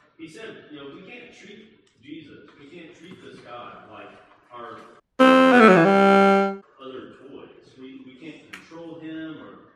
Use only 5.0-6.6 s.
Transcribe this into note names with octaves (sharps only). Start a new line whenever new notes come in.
C4
B3
A3
F#3
E3
G3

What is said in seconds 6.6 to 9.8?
other toys. We, we can't control him or